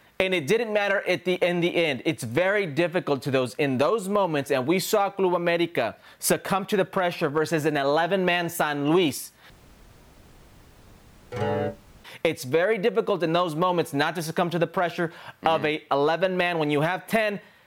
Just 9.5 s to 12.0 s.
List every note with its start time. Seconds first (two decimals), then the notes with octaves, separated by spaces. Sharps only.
11.32 B2
11.36 G#2
11.40 D3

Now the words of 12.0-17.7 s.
it's very difficult in those moments not to succumb to the pressure of a 11 man when you have 10